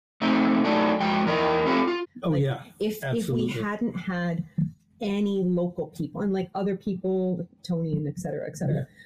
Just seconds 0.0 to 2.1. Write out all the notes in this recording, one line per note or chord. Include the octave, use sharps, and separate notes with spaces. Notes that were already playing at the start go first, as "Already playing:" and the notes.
A3 C4 D#4
F#3 A3 D4 D#4
F2 G#3 F#4 G5
E2 E3 A#4 D#5
C4 F4 G4 A4
F4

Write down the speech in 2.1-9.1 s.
Oh like, yeah, if if we hadn't had any local people and like other people tony and et cetera et cetera